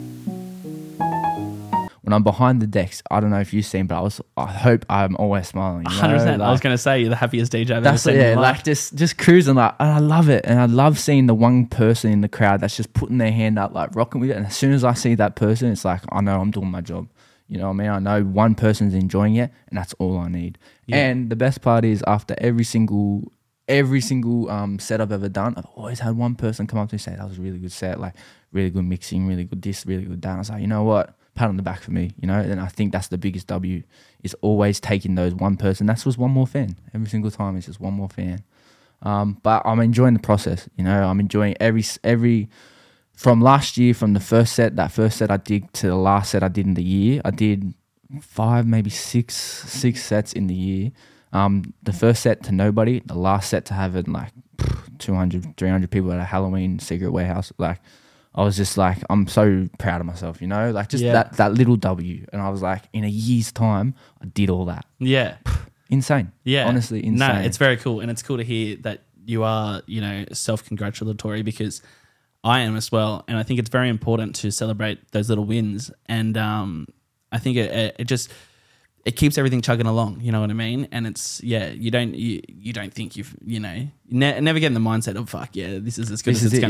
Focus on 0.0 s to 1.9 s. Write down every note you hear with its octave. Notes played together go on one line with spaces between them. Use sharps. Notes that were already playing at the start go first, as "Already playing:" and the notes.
Already playing: B1
F#3
D#3
E3 G#5
A5
G#5
G#2
F#3 A#5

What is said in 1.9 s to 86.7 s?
When I'm behind the decks, I don't know if you've seen, but I was I hope I'm always smiling. you know? 100%. I was going to say, you're the happiest DJ I've ever seen. yeah, like just just cruising like and I love it. And I love seeing the one person in the crowd that's just putting their hand up, like rocking with it. And as soon as I see that person, it's like I know I'm doing my job. You know what I mean? I know one person's enjoying it and that's all I need. Yeah. And the best part is after every single every single um set I've ever done, I've always had one person come up to me and say that was a really good set, like really good mixing, really good this, really good that. I was like, you know what? Pat on the back for me, you know, and I think that's the biggest W is always taking those one person. That's just one more fan. Every single time it's just one more fan. Um, but I'm enjoying the process, you know, I'm enjoying every every from last year, from the first set, that first set I did to the last set I did in the year. I did five, maybe six, six sets in the year. Um, the first set to nobody, the last set to having like 200, 300 people at a Halloween secret warehouse. Like, I was just like, I'm so proud of myself, you know, like just Yeah. that, that little W. And I was like, in a year's time, I did all that. yeah. Insane. Yeah. Honestly, insane. No, it's very cool. And it's cool to hear that you are, you know, self congratulatory because I am as well. And I think it's very important to celebrate those little wins. And um, I think it, it, it just, it keeps everything chugging along. You know what I mean? And it's, yeah, you don't, you, you don't think you've, you know, ne- never get in the mindset of, fuck, yeah, this is as good This as it's it, going